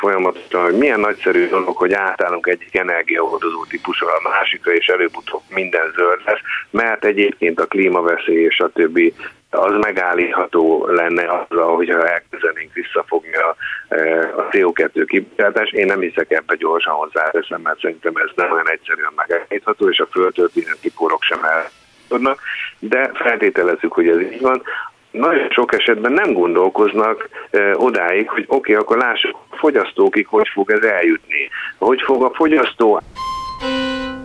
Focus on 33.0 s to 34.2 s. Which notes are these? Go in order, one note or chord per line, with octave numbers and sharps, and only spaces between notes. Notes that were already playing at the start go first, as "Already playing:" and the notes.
C6
C4 B4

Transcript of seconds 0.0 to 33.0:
folyamatosan, hogy milyen nagyszerű dolog, hogy átállunk egyik energiahordozó típusra a másikra, és előbb-utóbb minden zöld lesz, mert egyébként a klímaveszély és a többi az megállítható lenne azzal, hogyha elkezdenénk visszafogni a, a CO2 kibocsátás. Én nem hiszek ebbe gyorsan hozzáteszem, mert szerintem ez nem olyan egyszerűen megállítható, és a földtörténeti korok sem el tudnak, de feltételezzük, hogy ez így van nagyon sok esetben nem gondolkoznak odáig, hogy oké, okay, akkor lássuk a fogyasztókig, hogy fog ez eljutni. Hogy fog a fogyasztó